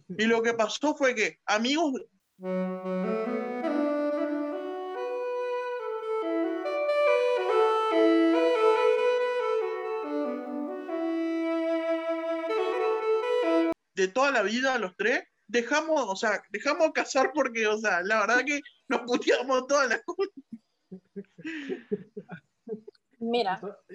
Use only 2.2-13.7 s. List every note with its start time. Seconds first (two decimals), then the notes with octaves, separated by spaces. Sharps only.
2.41 F#3
2.84 F#3
3.04 A3
3.26 B3
3.63 E4
3.68 D4
4.11 D4
4.18 E4
4.25 D4
4.53 F#4
4.96 B4
5.80 A4
6.02 A4
6.23 E4
6.44 F#4
6.65 D5
6.88 D5
7.08 B4
7.38 F#4
7.50 A4
7.92 E4
8.35 B4
8.56 A4
8.77 B4
8.98 B4
9.19 B4
9.41 A4
9.62 F#4
9.83 A4
10.04 D4
10.25 B3
10.46 D4
10.68 F#4
10.89 E4
12.49 A4
12.58 F#4
12.73 B4
12.80 A4
13.01 A4
13.22 B4
13.44 E4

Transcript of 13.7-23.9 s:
de toda la vida, los tres, dejamos, o sea, dejamos casar porque, o sea, la verdad que nos puteamos todas las cosas. Mira.